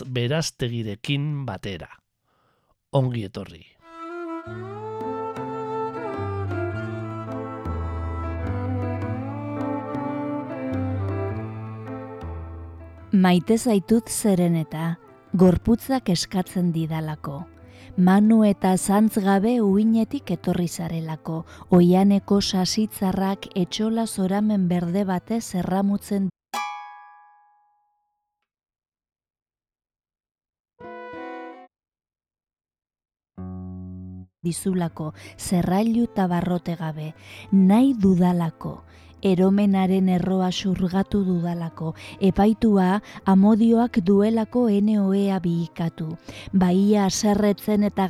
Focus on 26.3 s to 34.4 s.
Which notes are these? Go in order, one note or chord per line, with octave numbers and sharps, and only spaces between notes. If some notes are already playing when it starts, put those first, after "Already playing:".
G#5 B5 C#6 D6
A3 F4 B4
C4 E4 F#4
F#2